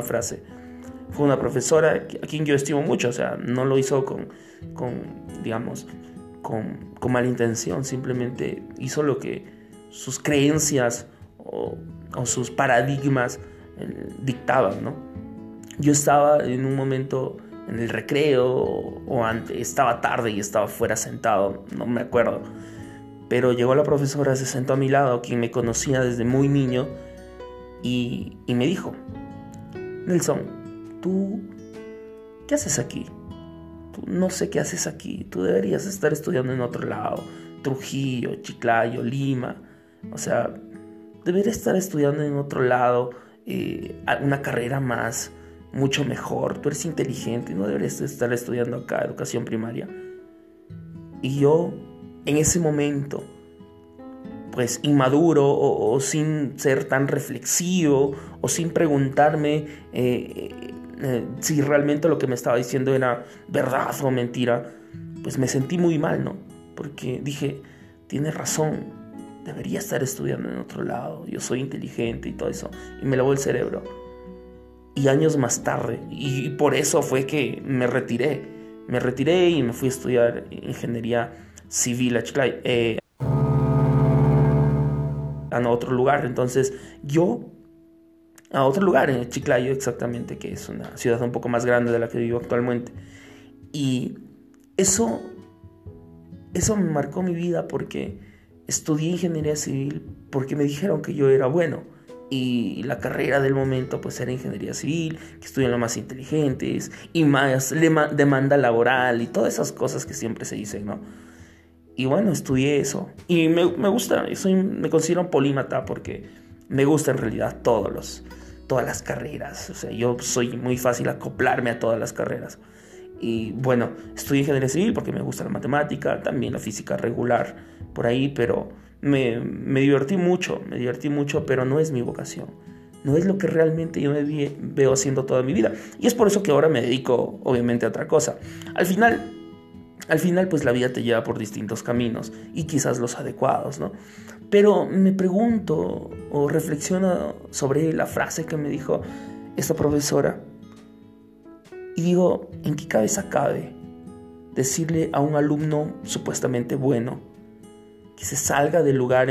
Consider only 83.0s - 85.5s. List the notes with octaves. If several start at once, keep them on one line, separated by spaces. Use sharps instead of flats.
D2 C3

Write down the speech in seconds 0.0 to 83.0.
frase? Fue una profesora a quien yo estimo mucho, o sea, no lo hizo con, con digamos, con, con mala intención, simplemente hizo lo que sus creencias o, o sus paradigmas eh, dictaban, ¿no? Yo estaba en un momento en el recreo o antes, estaba tarde y estaba fuera sentado, no me acuerdo. Pero llegó la profesora, se sentó a mi lado, quien me conocía desde muy niño, y, y me dijo, Nelson, tú, ¿qué haces aquí? Tú no sé qué haces aquí, tú deberías estar estudiando en otro lado, Trujillo, Chiclayo, Lima, o sea, deberías estar estudiando en otro lado, eh, una carrera más, mucho mejor, tú eres inteligente, no deberías estar estudiando acá educación primaria. Y yo en ese momento, pues inmaduro o, sin ser tan reflexivo o sin preguntarme eh, eh, si realmente lo que me estaba diciendo era verdad o mentira, pues me sentí muy mal, ¿no? Porque dije, tiene razón, debería estar estudiando en otro lado, yo soy inteligente y todo eso, y me lavó el cerebro y años más tarde. Y por eso fue que me retiré. Me retiré y me fui a estudiar ingeniería civil a Chiclayo, eh,